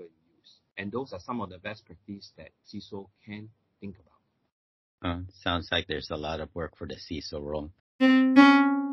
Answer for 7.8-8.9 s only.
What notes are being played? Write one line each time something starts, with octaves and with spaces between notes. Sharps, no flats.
C4
C#4